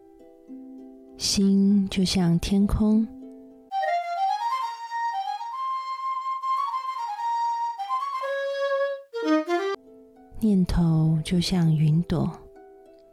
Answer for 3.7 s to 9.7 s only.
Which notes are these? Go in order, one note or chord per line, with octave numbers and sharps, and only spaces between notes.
G5
D#5
F5
F5
G5
G#5
A#5
C6
A#5
G5
G#5
A#5
C6
C6
C#6
A#5
C6
C6
A#5
G#5
A#5
G5
C6
C#6
C6
C#5
A#4
D#4
F4
G4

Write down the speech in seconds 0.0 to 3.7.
心就像天空，